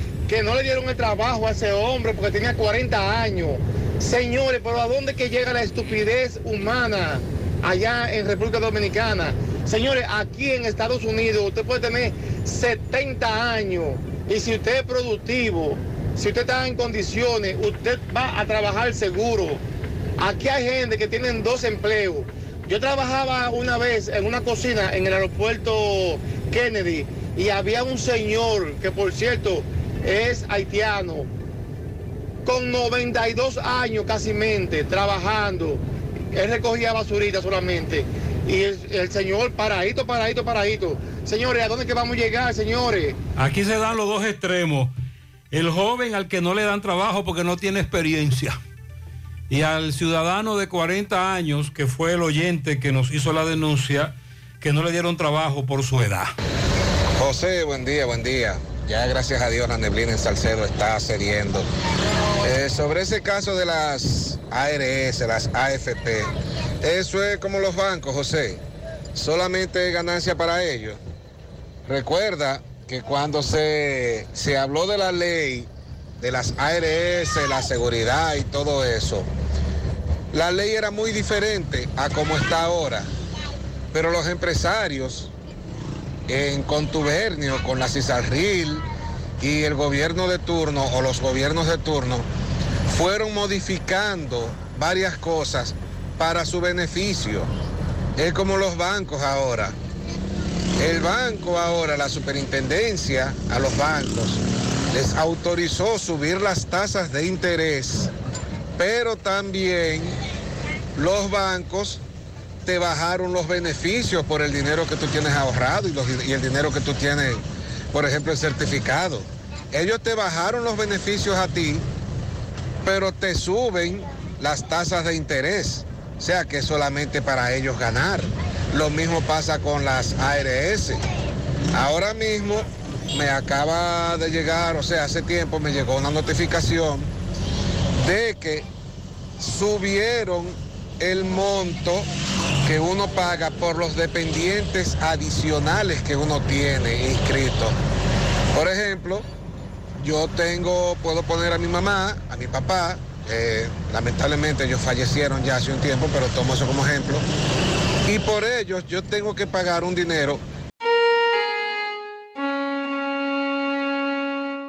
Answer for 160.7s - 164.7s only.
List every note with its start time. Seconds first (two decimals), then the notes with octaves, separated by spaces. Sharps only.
160.82 A#4
161.34 G#4
162.37 C#4
162.89 C#4